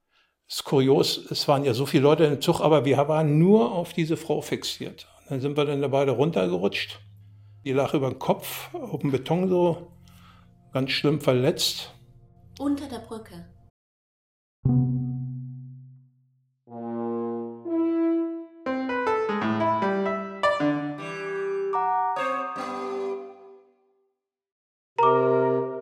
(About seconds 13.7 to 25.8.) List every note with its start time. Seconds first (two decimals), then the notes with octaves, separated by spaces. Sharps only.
14.65 C3 B3
16.69 A#2
17.65 E4
18.66 C4
18.89 B4
19.07 A4
19.29 G#3
19.41 A2
19.60 E4
19.82 G3
20.06 E5
20.43 D5
20.60 D3
20.98 E3 G3
21.73 F#5 A#5 D6
22.16 C4 C5 C#5 D#6
22.56 G2 B3
24.99 C3 A#4 A#5 D6